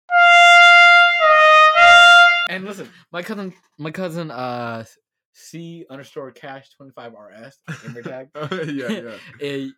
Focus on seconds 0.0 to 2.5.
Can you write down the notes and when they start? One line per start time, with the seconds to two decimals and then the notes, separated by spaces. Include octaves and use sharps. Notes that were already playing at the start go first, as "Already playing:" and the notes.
0.12 F5
1.22 D#5
1.76 F5